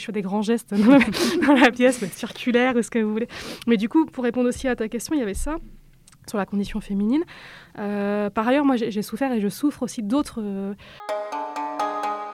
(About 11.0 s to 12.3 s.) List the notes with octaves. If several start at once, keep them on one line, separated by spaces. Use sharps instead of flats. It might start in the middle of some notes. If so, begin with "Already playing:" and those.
Already playing: G#4
G#3
D3
D3
G#3 G#4
G#3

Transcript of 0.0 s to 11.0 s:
Je fais des grands gestes dans la, pièce, mais circulaire ou ce que vous voulez. Mais du coup, pour répondre aussi à ta question, il y avait ça sur la condition féminine. Euh, par ailleurs, moi, j'ai souffert et je souffre aussi d'autres euh,